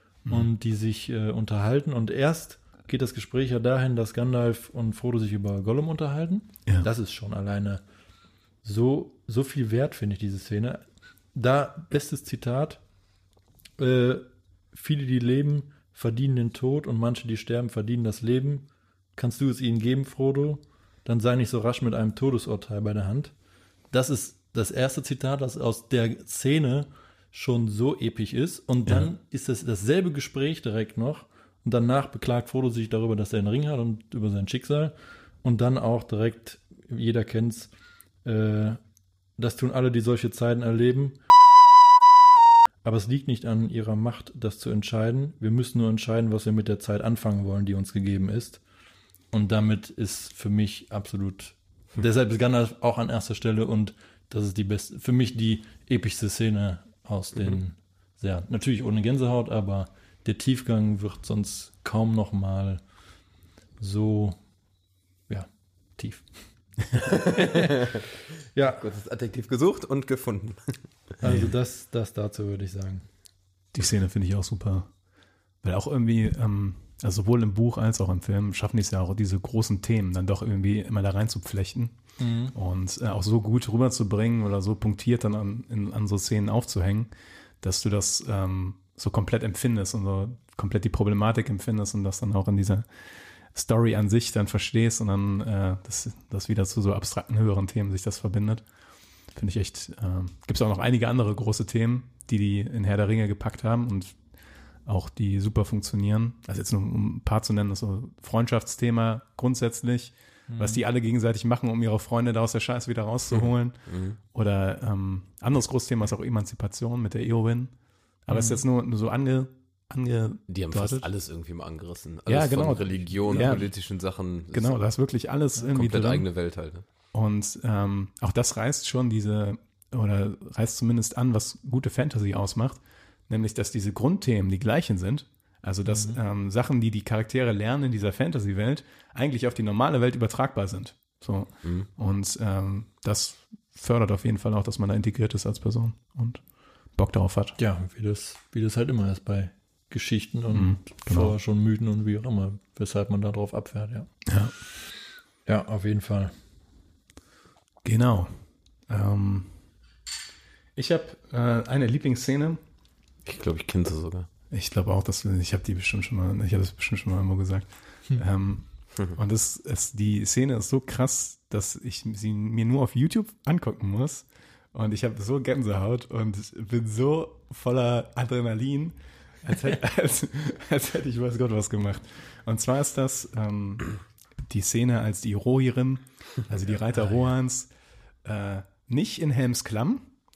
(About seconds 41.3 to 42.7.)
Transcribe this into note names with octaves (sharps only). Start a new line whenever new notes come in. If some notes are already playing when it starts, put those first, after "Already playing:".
Already playing: B5
B5
A#5